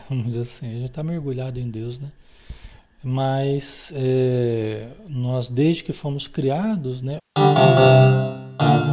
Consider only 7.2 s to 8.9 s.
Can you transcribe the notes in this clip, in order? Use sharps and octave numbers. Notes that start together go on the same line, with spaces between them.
D3 G3
C3 F3
G2 C3
A#2 D3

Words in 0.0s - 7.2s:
Vamos dizer assim, a gente está mergulhado em Deus, né? Mas é, nós, desde que fomos criados, né?